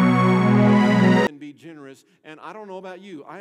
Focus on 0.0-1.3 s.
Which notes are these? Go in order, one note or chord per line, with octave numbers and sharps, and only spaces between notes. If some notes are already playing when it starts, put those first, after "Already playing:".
Already playing: B2 F#3 C#6
B2 G#3
B5
B2 F#3 A#5